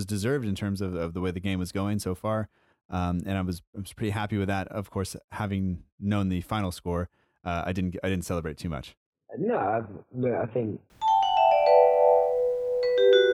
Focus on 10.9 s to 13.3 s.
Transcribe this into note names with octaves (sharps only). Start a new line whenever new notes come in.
A5
G5
F#5
E5
D5
B4
B4
G4
F#4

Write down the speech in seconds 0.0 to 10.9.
deserved in terms of, of the way the game was going so far. Um, and I was I was pretty happy with that. Of course, having known the final score, uh, I didn't I didn't celebrate too much. No, I, I think